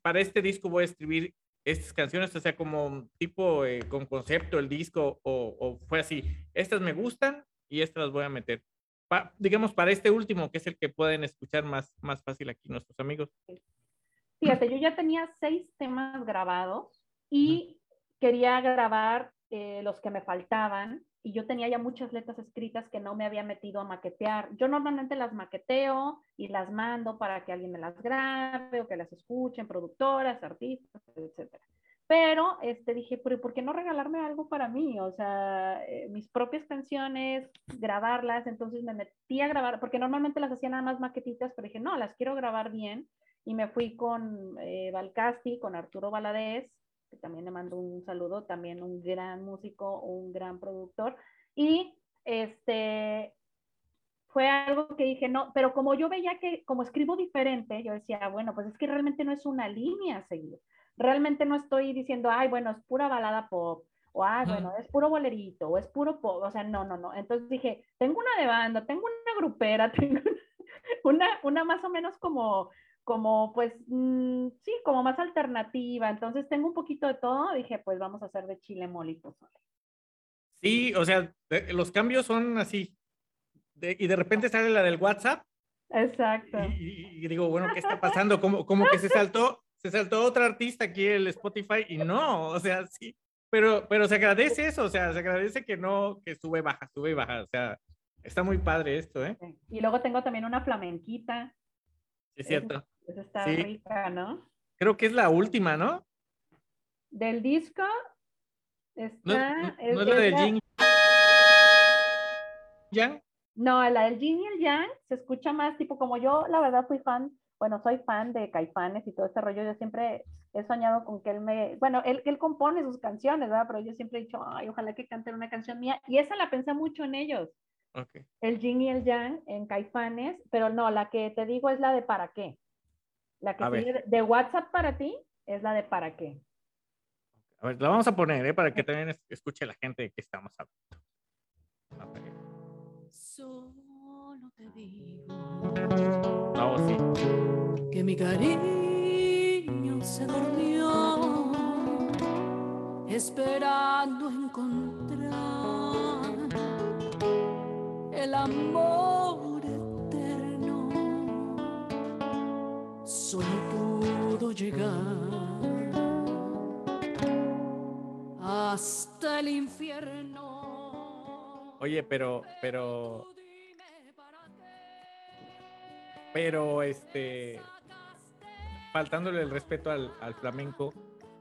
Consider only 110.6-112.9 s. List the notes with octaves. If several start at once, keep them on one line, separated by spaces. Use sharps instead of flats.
D#5 G#5